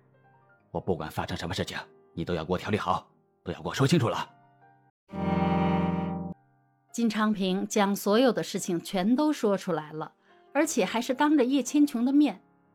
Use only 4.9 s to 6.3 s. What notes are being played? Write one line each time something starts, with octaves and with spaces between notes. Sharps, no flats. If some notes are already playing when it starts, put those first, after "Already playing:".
F2 D#3 G3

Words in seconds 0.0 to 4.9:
我不管发生什么事情，你都要给我调理好，都要给我说清楚了。